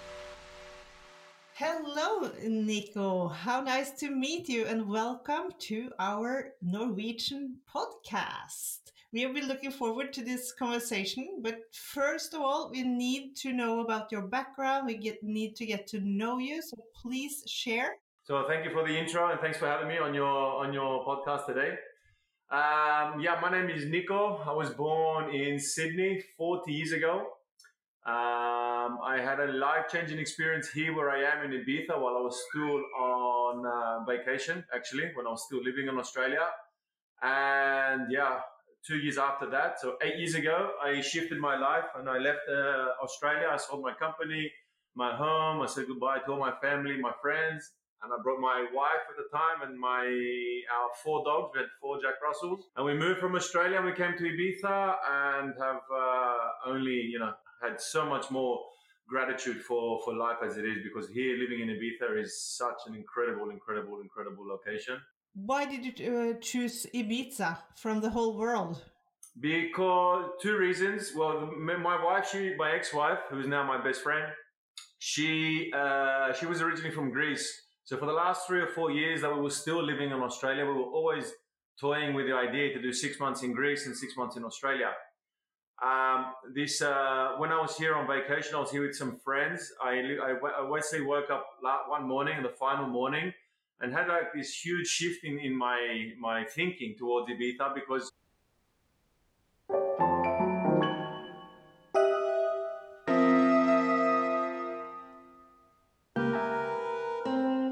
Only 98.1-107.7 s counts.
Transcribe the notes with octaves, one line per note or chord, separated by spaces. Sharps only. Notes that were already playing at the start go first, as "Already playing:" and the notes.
G4 C#5 D5
F2 A5 C6
E5 D7
F#3 A5 B5
D#3 F3
A5 C#6 G#6 F#7
G4 D#5 E5 D#6 F#6
F3 C4 A#4 E5 D#6 A#6
C#2 A#3 G4 A#4 B4 G6
E5 G#5 A#5
C4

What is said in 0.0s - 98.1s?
Hello, Nico. How nice to meet you, and welcome to our Norwegian podcast. We have been looking forward to this conversation, but first of all, we need to know about your background. We get, need to get to know you, so please share. So, thank you for the intro, and thanks for having me on your on your podcast today. Um, yeah, my name is Nico. I was born in Sydney 40 years ago. Um, I had a life changing experience here where I am in Ibiza while I was still on uh, vacation, actually, when I was still living in Australia. And yeah, two years after that, so eight years ago, I shifted my life and I left uh, Australia. I sold my company, my home. I said goodbye to all my family, my friends. And I brought my wife at the time and my our four dogs. We had four Jack Russells, and we moved from Australia. and We came to Ibiza and have uh, only you know had so much more gratitude for, for life as it is because here living in Ibiza is such an incredible, incredible, incredible location. Why did you uh, choose Ibiza from the whole world? Because two reasons. Well, my wife, she, my ex-wife, who is now my best friend, she uh, she was originally from Greece. So for the last three or four years that we were still living in Australia, we were always toying with the idea to do six months in Greece and six months in Australia. Um, this uh, when I was here on vacation, I was here with some friends. I I, I woke up one morning, the final morning, and had like this huge shift in, in my my thinking towards Ibiza because